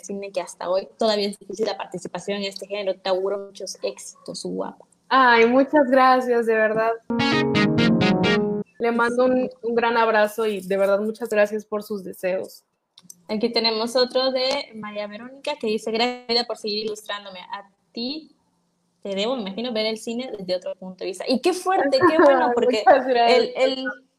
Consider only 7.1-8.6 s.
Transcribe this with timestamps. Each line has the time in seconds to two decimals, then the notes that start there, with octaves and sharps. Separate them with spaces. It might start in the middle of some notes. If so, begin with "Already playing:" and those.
Already playing: A#3 C4
7.20 C#4
7.32 C#3 D#4
7.55 D#3 G#3
7.78 F3 A#3
8.01 F#3 G#3
8.24 G#3 A#3